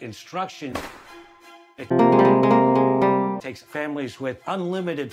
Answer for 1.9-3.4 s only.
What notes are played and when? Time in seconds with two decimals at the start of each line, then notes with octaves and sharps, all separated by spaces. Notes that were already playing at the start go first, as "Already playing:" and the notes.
Already playing: C3 F3
1.99 A#3
2.12 G#3
2.19 G3
2.25 G#3
2.43 G#3
2.51 A#3
2.75 G#3
3.02 G3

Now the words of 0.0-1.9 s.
instruction. It